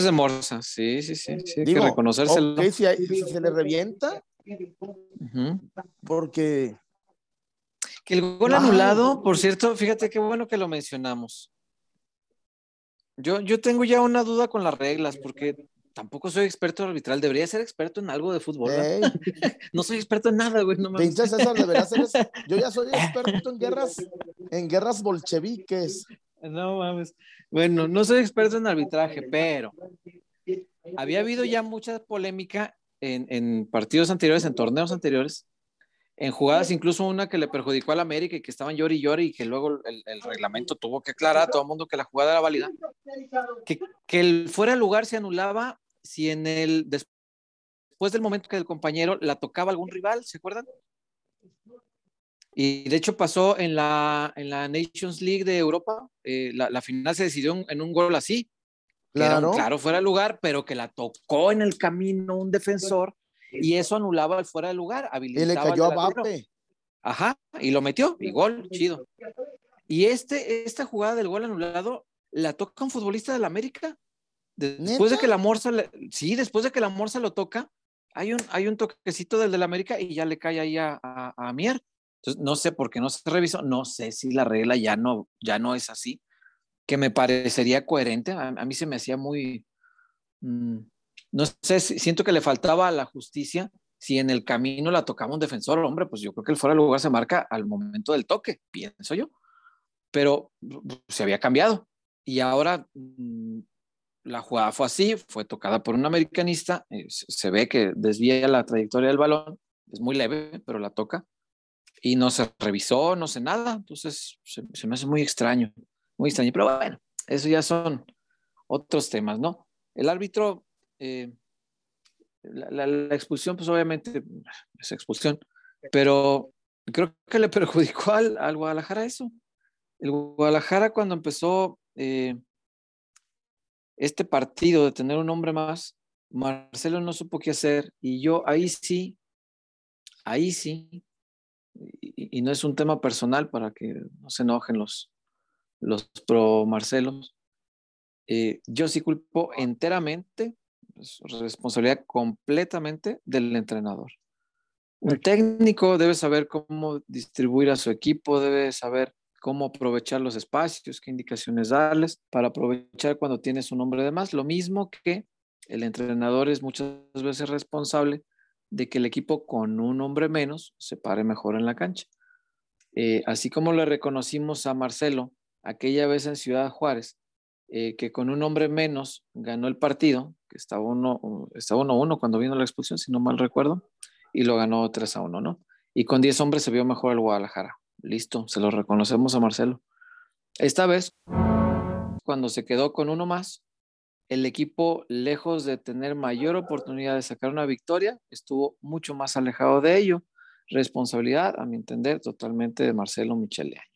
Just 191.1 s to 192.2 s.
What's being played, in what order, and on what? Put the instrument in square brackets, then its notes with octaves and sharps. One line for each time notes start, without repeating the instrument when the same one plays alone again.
[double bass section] A1 F2 C#3 F#3 A3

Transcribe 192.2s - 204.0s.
cuando se quedó con uno más, el equipo, lejos de tener mayor oportunidad de sacar una victoria, estuvo mucho más alejado de ello. Responsabilidad, a mi entender, totalmente de Marcelo Michele